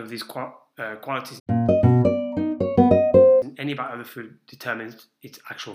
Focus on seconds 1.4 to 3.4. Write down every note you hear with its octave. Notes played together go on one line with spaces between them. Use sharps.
A#2
D#5
B2
D5
D#4
C#5
B3
D#5
C5